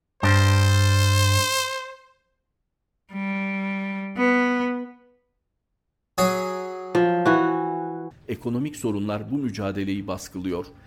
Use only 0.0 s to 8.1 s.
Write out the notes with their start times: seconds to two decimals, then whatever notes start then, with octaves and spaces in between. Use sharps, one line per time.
0.23 G2 D4 C5
3.13 G3
4.17 B3
6.18 F#3 G#4
6.95 F3
7.25 E3 F#4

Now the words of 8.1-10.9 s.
ekonomik sorunlar bu mücadeleyi baskılıyor.